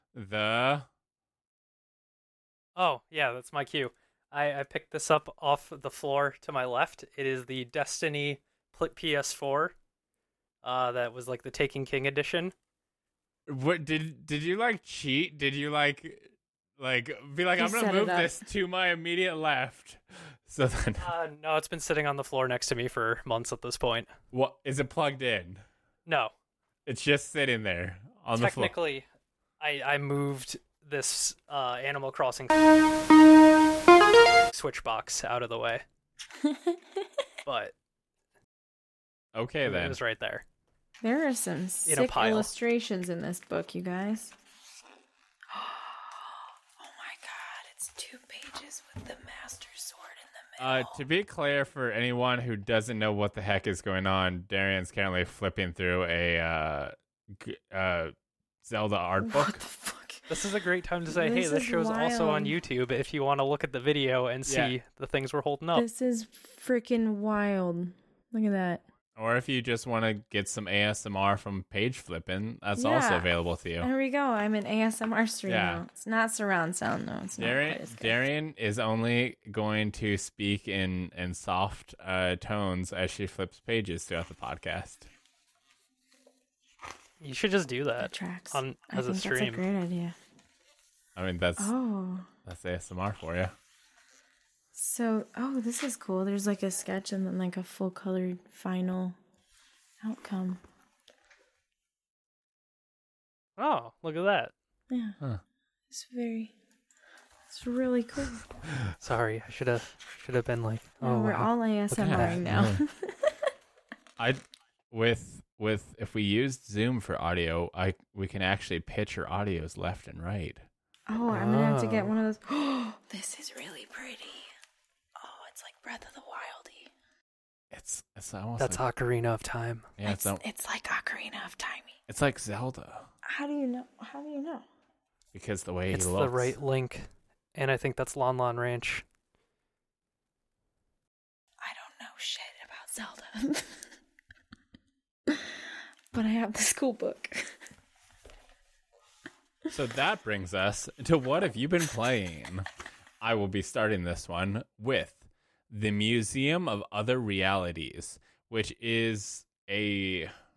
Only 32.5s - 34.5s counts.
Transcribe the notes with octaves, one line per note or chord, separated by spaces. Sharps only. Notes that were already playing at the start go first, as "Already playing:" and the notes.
Already playing: D#4
D#4
F4
G#4
A#4
F5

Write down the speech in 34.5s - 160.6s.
Switch box out of the way, but Okay then it was right there. There are some sick illustrations in this book, you guys. Oh my god, it's two pages with the Master Sword in the Uh, to be clear, for anyone who doesn't know what the heck is going on, Darian's currently flipping through a uh, g- uh, Zelda art what book. the fuck? This is a great time to say, hey, This this is show's also on. YouTube if you want to look at the video and see Yeah. the things we're holding up. This is freaking wild. Look at that. Or if you just want to get some ASMR from page flipping, that's also available to you. There we go. I'm an ASMR streamer. Yeah. now. It's not surround sound though. It's not quite Darian, as good. Darian is only going to speak in in soft uh, tones as she flips pages throughout the podcast. You should just do That that tracks. on I as a stream. That's a great idea. I mean, that's Oh, that's ASMR for you. So oh, this is cool. There's like a sketch and then like a full colored final outcome. Oh, look at that. Yeah, Huh. it's very. It's really cool. Sorry, I should have should have been like, oh, Now oh, we're wow. all ASMRing now. I with with if we used Zoom for audio, I we can actually pitch our audios left and right. oh, I'm gonna have to get Oh. one of those. Oh, this is really pretty. It's like Breath of the Wildy. It's it's almost that's like, Ocarina of Time. yeah, it's it's, al- it's like Ocarina of Timey. it's like Zelda How do you know? How do you know? because the way It's he the right link, and I think that's Lon Lon Ranch. I don't know shit about Zelda. but I have the school book. So that brings us to what have you been playing? I will be starting this one with the Museum of Other Realities, which is a